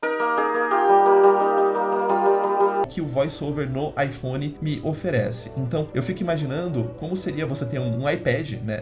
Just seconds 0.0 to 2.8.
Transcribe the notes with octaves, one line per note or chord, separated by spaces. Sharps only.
D#4 A#4
A#3
D#4 G#4
A#3
F4 G4
G3
A#3
G3
D#4
D#4
A#3
A#3
G3 F4
G3
G3
G3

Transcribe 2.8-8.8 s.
que o VoiceOver no iPhone me oferece. Então, eu fico imaginando como seria você ter um, um iPad, né?